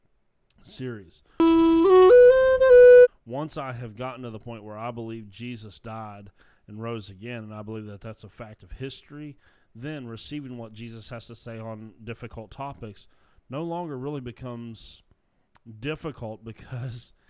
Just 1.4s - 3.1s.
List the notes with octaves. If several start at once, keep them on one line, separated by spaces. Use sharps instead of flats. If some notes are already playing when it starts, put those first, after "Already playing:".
Already playing: E4
G4
F#4
B4
C5
C5
B4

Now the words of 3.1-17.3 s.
Once i have gotten to the point where i believe jesus died and rose again and i believe that that's a fact of history then receiving what jesus has to say on difficult topics no longer really becomes difficult because